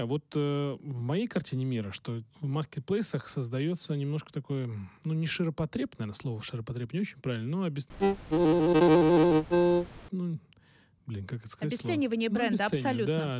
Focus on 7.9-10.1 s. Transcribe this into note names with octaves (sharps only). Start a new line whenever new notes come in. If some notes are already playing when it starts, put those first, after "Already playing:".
G3
D#3
F3
D#3
F3
D#3
F3
D#3
F3
D#3
F3
D#3
F3
D#3
F3
D#3
F3